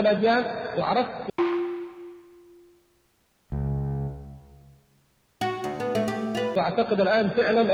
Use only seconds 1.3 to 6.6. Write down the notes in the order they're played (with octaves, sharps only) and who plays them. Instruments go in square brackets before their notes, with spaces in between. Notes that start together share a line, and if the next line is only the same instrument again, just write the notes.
[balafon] F4
[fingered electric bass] C#2
[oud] F#4
D2
B3
A3
G4
F4 B4